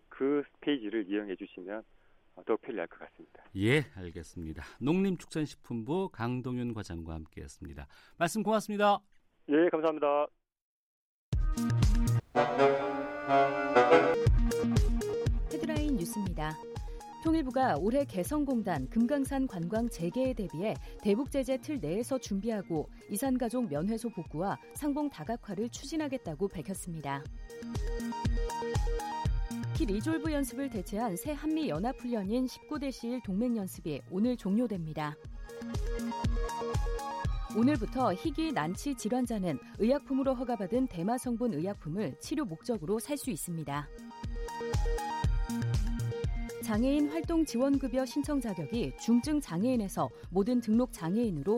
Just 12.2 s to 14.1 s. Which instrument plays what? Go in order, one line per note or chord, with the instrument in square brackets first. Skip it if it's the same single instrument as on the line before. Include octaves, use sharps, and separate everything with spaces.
[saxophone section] B2 D3 [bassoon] A#3
[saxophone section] C#3 [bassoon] C#4
[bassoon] D4
[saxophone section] C#3
B2
C#3 E3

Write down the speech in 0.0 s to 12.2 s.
그 페이지를 이용해 주시면 어, 더욱 편리할 것 같습니다. 예, 알겠습니다. 농림축산식품부 강동윤 과장과 함께했습니다. 말씀 고맙습니다. 예, 감사합니다.